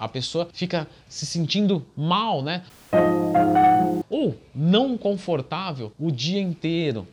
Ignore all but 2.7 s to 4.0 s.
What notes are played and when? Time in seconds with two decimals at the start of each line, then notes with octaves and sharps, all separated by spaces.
2.93 G#2 F3 D#5
3.34 G#2 F3 F5
3.55 F#5
3.75 G#2 F3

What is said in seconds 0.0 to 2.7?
A pessoa fica se sentindo mal, né?